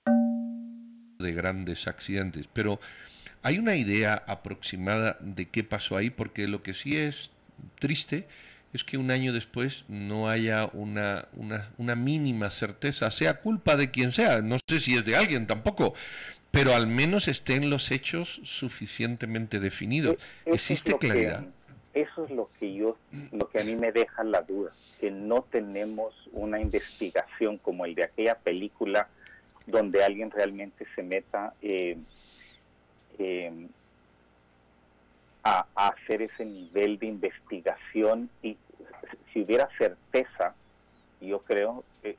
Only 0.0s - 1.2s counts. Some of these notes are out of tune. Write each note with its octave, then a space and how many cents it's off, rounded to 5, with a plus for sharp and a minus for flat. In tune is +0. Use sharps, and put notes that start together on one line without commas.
A#3 +0 D5 +0